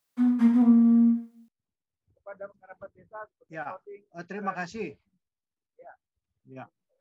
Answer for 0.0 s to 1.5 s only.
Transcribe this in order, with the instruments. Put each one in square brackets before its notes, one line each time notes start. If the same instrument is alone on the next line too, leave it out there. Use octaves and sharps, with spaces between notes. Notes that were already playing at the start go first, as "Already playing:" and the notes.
[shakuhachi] B3
A#3
B3
A#3